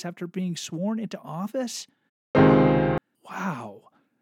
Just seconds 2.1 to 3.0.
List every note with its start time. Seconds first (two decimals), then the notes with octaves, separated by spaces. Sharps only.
2.35 C#2 C3 D#3 G#3 C4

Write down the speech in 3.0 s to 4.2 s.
Wow.